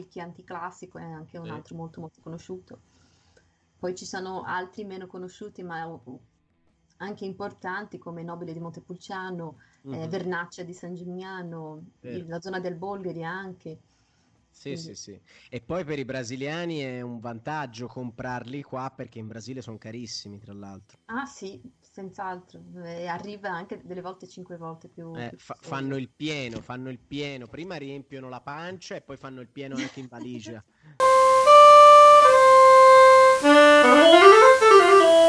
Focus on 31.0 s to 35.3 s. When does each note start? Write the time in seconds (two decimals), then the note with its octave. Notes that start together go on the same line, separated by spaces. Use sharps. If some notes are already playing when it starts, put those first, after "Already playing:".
Already playing: C5
31.47 D5
32.22 D5
32.25 C5
33.43 D4
33.83 B3
33.92 D4
34.02 E4
34.12 F4
34.22 G4
34.32 A4
34.42 C5
34.61 A4
34.70 G4
34.80 F4
34.89 G4
35.00 E4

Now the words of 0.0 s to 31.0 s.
il Chianti Classico è anche un altro molto molto conosciuto. Poi ci sono altri meno conosciuti, ma anche importanti come Nobile di Montepulciano, mm-hmm. eh, mhm. Vernaccia di San Gimignano, il, la zona del Bolgheri anche. Sì, Quindi... sì, sì. E poi per i brasiliani è un vantaggio comprarli qua perché in Brasile sono carissimi, tra l'altro. Ah sì, senz'altro. E arriva anche delle volte cinque volte più. Eh, più fa- fanno il pieno, fanno il pieno. Prima riempiono la pancia e poi fanno il pieno anche in valigia.